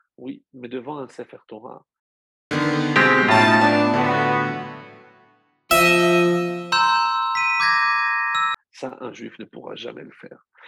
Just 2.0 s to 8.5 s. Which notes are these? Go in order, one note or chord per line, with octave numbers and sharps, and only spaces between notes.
D3 D#3 B3
B2 G#3 C4 G4
A2 C#4 D#4 F4 A5
B3 D4
D3 A3 B3 F#4
F3 D#5 E5
A#5 C6 E6 G6 E7
B6 D#7
D6 G6 G#6 A#6
E6